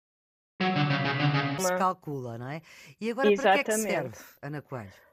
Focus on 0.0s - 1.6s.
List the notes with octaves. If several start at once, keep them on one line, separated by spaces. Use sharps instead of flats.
F#3
D3
C#3
C#3
D3
C#3